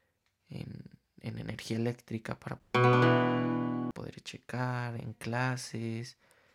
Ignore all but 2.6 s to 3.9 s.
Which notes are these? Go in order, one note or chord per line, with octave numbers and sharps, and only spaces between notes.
B2
B3
D4
E3